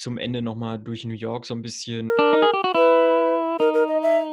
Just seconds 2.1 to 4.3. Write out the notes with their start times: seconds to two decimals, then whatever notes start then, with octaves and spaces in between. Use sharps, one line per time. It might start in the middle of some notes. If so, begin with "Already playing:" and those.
Already playing: A#4
2.19 D4
2.33 D#4
2.42 G#4
2.54 G4
2.64 F#4
2.75 E4 B4
3.59 D#4 A#4
3.74 A#4
3.88 D#5
4.02 E5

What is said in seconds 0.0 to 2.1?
zum Ende nochmal durch New York so ein bisschen